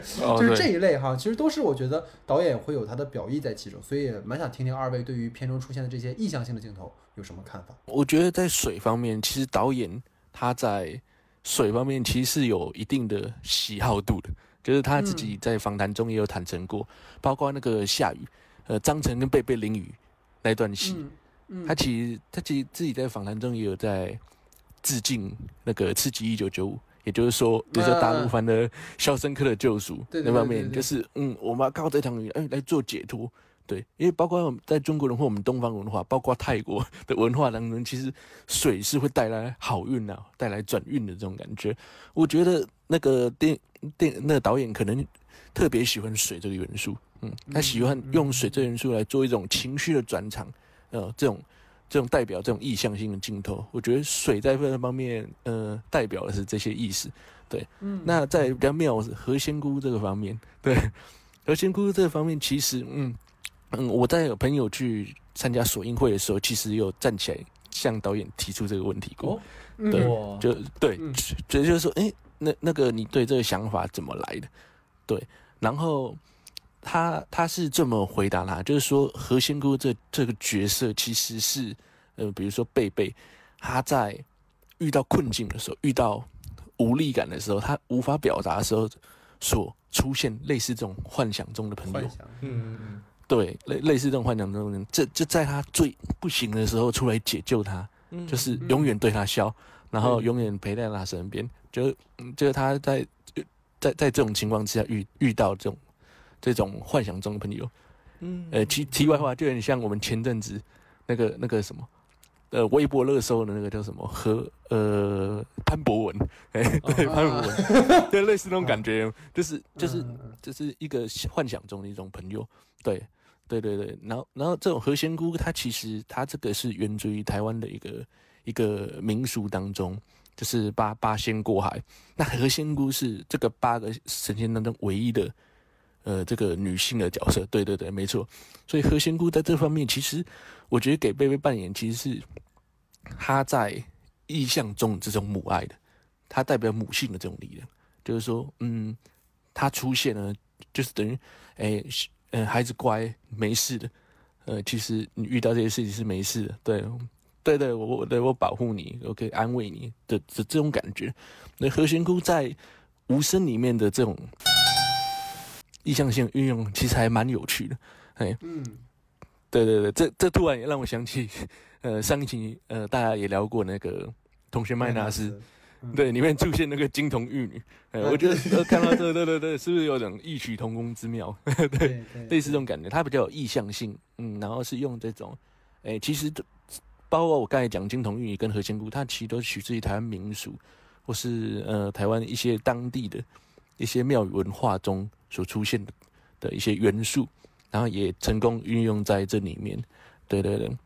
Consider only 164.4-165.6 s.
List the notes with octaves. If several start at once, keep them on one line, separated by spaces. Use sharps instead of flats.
F#5
F#5
G5
G5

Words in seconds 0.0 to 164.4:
就是这一类哈，其实都是我觉得导演会有他的表意在其中，所以蛮想听听二位对于片中出现的这些意象性的镜头有什么看法。我觉得在水方面，其实导演他在水方面其实是有一定的喜好度的，就是他自己在访谈中也有坦诚过，包括那个下雨，呃，张晨跟贝贝淋雨那段戏，他其实他其实自己在访谈中也有在。致敬那个《刺激一九九五》，也就是说，就是大陆版的《肖申克的救赎》那方面，就是嗯，我们要靠这场雨哎来做解脱。对，因为包括在中国人或我们东方文化，包括泰国的文化当中，其实水是会带来好运啊，带来转运的这种感觉。我觉得那个电电那个导演可能特别喜欢水这个元素，嗯，他喜欢用水这元素来做一种情绪的转场，呃，这种。这种代表这种意向性的镜头，我觉得水在这方面，呃，代表的是这些意思。对，嗯，那在比较妙是何仙姑这个方面，对，何仙姑这个方面，其实，嗯嗯，我在有朋友去参加索映会的时候，其实有站起来向导演提出这个问题过。对，就对，所以就是说，哎，那那个你对这个想法怎么来的？对，然后。他他是这么回答啦，就是说何仙姑这这个角色其实是，呃，比如说贝贝，他在遇到困境的时候，遇到无力感的时候，他无法表达的时候，所出现类似这种幻想中的朋友，嗯嗯，对，类类似这种幻想中的人，这就在他最不行的时候出来解救他，就是永远对他笑，然后永远陪在他身边，就就是他在在在这种情况之下遇遇到这种。这种幻想中的朋友，嗯，呃，题题外话，就有点像我们前阵子那个那个什么，呃，微博热搜的那个叫什么何呃潘博文，哎，对潘博文， 对，类似那种感觉，就是就是就是一个幻想中的一种朋友，对对对对，然后然后这种何仙姑，她其实她这个是源自于台湾的一个一一个民俗当中，就是八八仙过海。那何仙姑是这个八个神仙当中唯一的，呃，这个女性的角色。对对对，没错。所以何仙姑在这方面，其实我觉得给贝贝扮演，其实是她在意象中这种母爱的，她代表母性的这种力量。就是说，嗯，她出现了，就是等于，哎，嗯，孩子乖，没事的。呃，其实你遇到这些事情是没事的，对，对对，我我对我保护你，我可以安慰你的这这种感觉。那何仙姑在无声里面的这种